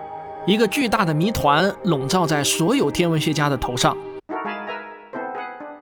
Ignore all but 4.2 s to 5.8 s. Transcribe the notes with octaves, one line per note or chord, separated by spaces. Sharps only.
D#4 E4 F#4 A4 A#4
G#3 G#4 F5 G#5 A5 B5
A#4 B4 E5 G#5 A#5
B3 C4 E4 A4 C5
G#4 B4 F#5
D4